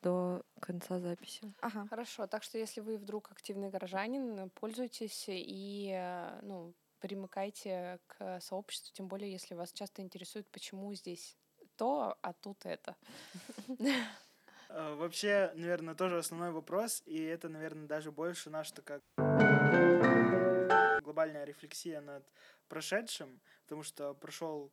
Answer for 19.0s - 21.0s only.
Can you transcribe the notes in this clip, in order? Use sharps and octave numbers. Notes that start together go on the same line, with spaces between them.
G1
F#1 D3 G#3 F#6 C#7
F3 C4 D4 C5 G6
C2 A#2 D6 A#6
F#3 C#5
A4 G5 A5 E6 F#6 G6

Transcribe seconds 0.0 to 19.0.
до конца записи. Ага. Хорошо, так что если вы вдруг активный горожанин, пользуйтесь и э, ну, примыкайте к сообществу, тем более если вас часто интересует, почему здесь то, а тут это. Э, вообще, наверное, тоже основной вопрос, и это, наверное, даже больше наша такая